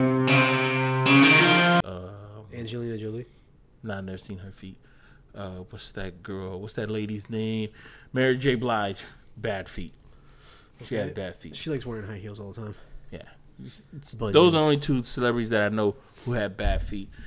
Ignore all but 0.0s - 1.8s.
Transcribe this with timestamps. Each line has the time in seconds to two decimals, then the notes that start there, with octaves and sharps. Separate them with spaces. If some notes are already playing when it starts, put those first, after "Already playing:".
Already playing: C3
0.28 C#3
0.36 C3
1.06 C#3
1.23 D#3
1.40 F3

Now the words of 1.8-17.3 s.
Um. Angelina Jolie. Nah, I've never seen her feet. Uh. What's that girl? What's that lady's name? Mary J. Blige. Bad feet. She has Okay. bad feet. She likes wearing high heels all the time. Yeah. Bunions. Those are the only two celebrities that I know who have bad feet.